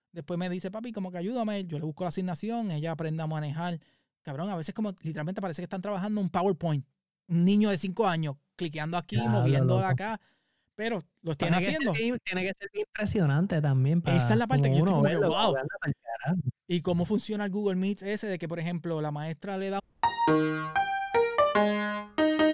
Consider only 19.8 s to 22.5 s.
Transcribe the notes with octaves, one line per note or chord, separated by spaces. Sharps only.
A#5
D#3
G5
A#4
D5
G#3
D#4
D#4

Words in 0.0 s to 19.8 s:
después me dice, papi, como que ayúdame, yo le busco la asignación, ella aprende a manejar. Cabrón, a veces como literalmente parece que están trabajando un PowerPoint. Un niño de 5 años, cliqueando aquí, moviendo loco. acá. Pero lo están Tiene que, haciendo. ser, tiene que ser impresionante también. Para, Esa es la parte que yo estoy como verlo, wow. Y cómo funciona el Google Meet ese de que, por ejemplo, la maestra le da